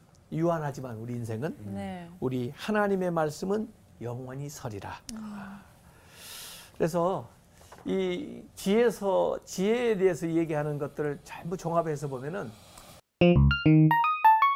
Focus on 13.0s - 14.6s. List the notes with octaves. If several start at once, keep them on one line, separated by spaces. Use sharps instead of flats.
F3
C#2
F6
D#3
A#5
D#6
A5
C#6